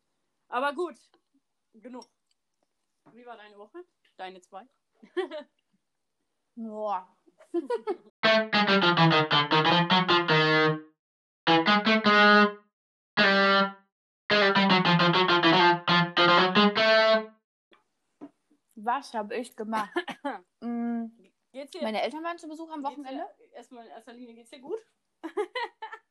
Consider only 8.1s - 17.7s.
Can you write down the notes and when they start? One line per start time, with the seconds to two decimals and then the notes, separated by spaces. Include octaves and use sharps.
8.25 A3
8.54 G#3
8.68 G3
8.83 F3
8.98 E3
9.12 D#3
9.33 D3
9.52 D#3
9.66 E3
9.71 F3
9.91 F#3
10.10 F3
10.30 D#3
11.48 E3
11.68 G#3
11.87 A3
12.06 G#3
13.19 G#3
13.24 G3
14.31 G#3
14.42 G3
14.56 G3
14.71 F#3
14.86 F3
15.00 F3
15.14 F#3
15.29 F3
15.44 E3
15.53 F#3
15.59 F3
15.89 F3
16.18 F3
16.29 F3
16.38 F#3
16.56 G#3
16.77 A3